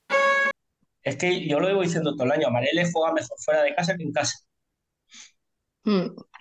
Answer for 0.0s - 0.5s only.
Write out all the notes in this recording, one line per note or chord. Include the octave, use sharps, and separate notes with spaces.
C#5